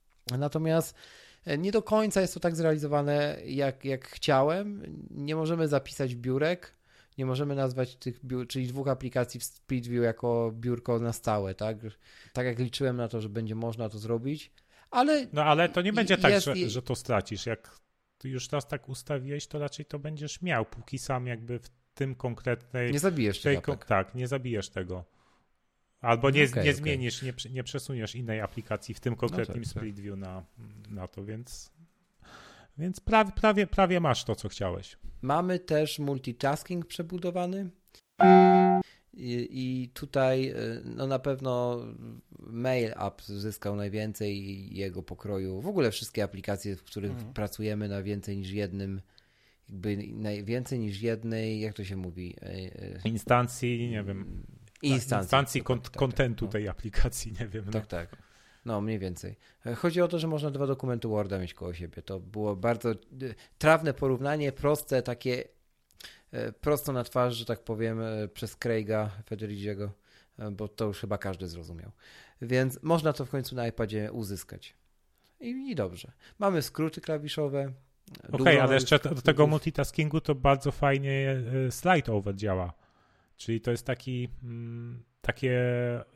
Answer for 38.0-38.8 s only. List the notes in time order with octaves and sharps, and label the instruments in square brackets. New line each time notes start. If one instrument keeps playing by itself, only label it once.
[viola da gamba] F#3 [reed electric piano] F5 G5